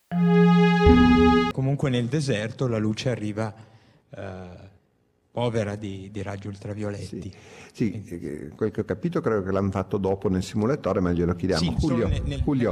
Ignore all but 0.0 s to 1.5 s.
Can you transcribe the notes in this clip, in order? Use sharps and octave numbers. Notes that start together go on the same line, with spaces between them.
F3 G#4
D#2 B3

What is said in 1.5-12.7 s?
comunque nel deserto la luce arriva eh, povera di, di raggi ultravioletti. Sì, eh, quel che ho capito credo che l'hanno fatto dopo nel simulatore, ma glielo chiediamo. Sì, Julio, nel- nel- Julio,